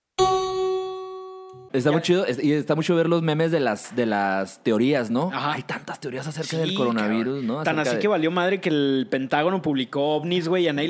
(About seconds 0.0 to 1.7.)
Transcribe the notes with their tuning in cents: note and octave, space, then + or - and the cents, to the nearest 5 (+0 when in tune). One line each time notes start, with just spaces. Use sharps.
F#4 +30